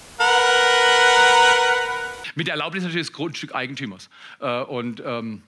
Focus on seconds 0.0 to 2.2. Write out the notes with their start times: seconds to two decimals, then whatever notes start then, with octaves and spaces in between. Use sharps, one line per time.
0.21 A#4 B4 F#5